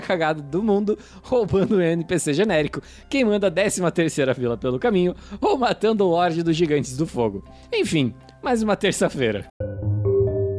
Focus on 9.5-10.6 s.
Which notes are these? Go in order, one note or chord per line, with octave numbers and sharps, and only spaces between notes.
G2 C5
G#2 D#4
G2 G4
G#2
G2 D#5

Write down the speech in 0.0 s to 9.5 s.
cagada do mundo, roubando um NPC genérico, queimando a 13 terceira vila pelo caminho, ou matando o Lorde dos Gigantes do Fogo. Enfim, mais uma terça-feira.